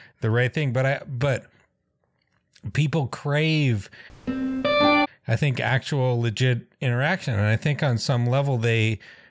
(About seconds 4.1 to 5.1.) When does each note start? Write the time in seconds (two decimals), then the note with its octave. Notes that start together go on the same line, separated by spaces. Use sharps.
4.27 C4
4.65 D5
4.80 D4 G5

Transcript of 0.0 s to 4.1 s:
the right thing. But I but people crave,